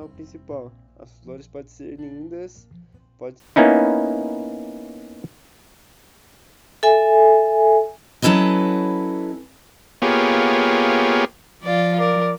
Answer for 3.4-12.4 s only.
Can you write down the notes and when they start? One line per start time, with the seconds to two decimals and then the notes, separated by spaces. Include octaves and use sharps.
3.56 A#3 B3 C#4 D#4 E4
6.83 A4 E5 G#5
8.22 F#3 C#4 E4 A4 B4 D#5
10.02 A#3 B3 F4 G4 G#4 C#5
11.63 F3 F4 D5
12.00 A#4 D5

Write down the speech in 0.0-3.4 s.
é o principal. As flores podem ser lindas, pode